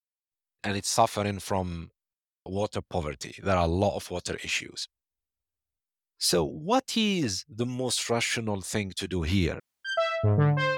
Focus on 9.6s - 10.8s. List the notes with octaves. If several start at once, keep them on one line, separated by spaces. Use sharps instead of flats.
G6
E5
G#2
D3
C5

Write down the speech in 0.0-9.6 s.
and it's suffering from water poverty. There are a lot of water issues. So, what is the most rational thing to do here?